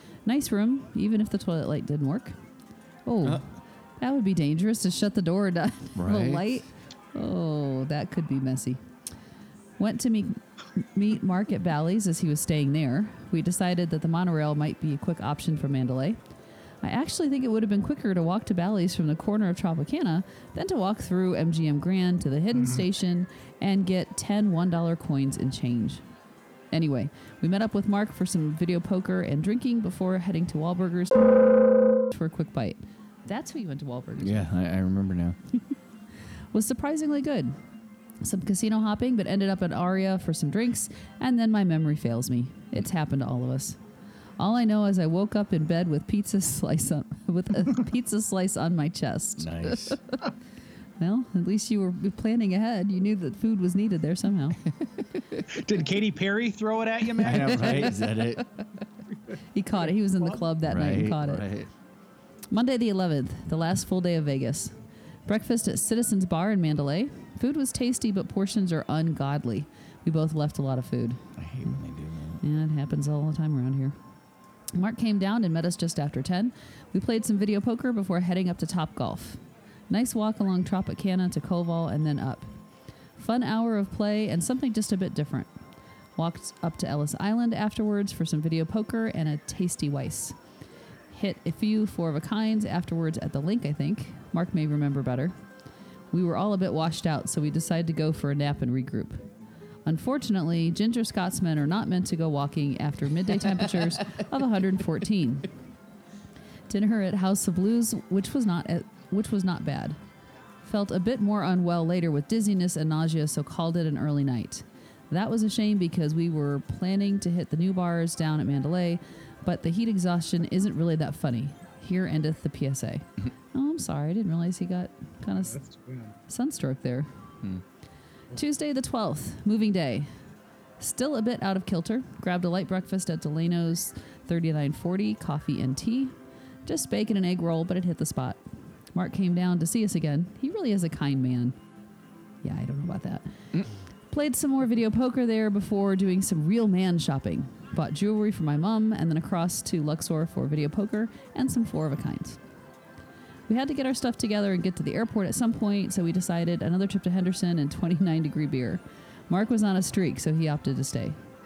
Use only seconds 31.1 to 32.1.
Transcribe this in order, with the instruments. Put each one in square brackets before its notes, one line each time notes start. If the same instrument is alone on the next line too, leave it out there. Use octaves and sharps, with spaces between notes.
[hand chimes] A3 B4 C5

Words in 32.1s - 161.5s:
for a quick bite. That's who you went to Wahlburgers Yeah, I, I remember now. was surprisingly good. Some casino hopping, but ended up at Aria for some drinks, and then my memory fails me. It's happened to all of us. All I know is I woke up in bed with pizza slice on, with a pizza slice on my chest. Nice. Well, at least you were planning ahead. You knew that food was needed there somehow. Did Katy Perry throw it at you, I man? know, right? Is that it? he caught it. He was in the club that night and caught it. Right. Monday the 11th, the last full day of Vegas. Breakfast at Citizens Bar in Mandalay. Food was tasty, but portions are ungodly. We both left a lot of food. I hate when they do that. Yeah, it happens all the time around here. Mark came down and met us just after 10. We played some video poker before heading up to Top Golf. Nice walk along Tropicana to Koval and then up. Fun hour of play and something just a bit different. Walked up to Ellis Island afterwards for some video poker and a tasty Weiss. Hit a few four of a kinds afterwards at the LINQ, I think. Mark may remember better. We were all a bit washed out, so we decided to go for a nap and regroup. Unfortunately, ginger Scotsmen are not meant to go walking after midday temperatures of 114. Dinner at House of Blues, which was not which was not bad. Felt a bit more unwell later with dizziness and nausea, so called it an early night. That was a shame because we were planning to hit the new bars down at Mandalay, but the heat exhaustion isn't really that funny. Here endeth the PSA. oh, I'm sorry, I didn't realize he got kind of sunstroke there. Hmm. Tuesday the 12th, moving day. Still a bit out of kilter. Grabbed a light breakfast at Delano's 3940, coffee and tea. Just bacon and egg roll, but it hit the spot. Mark came down to see us again. He really is a kind man. Yeah, I don't know about that. Mm. Played some more video poker there before doing some real man shopping. Bought jewelry for my mom and then across to Luxor for video poker and some four of a kinds. We had to get our stuff together and get to the airport at some point, so we decided another trip to Henderson and 29 degree beer. Mark was on a streak, so he opted to stay.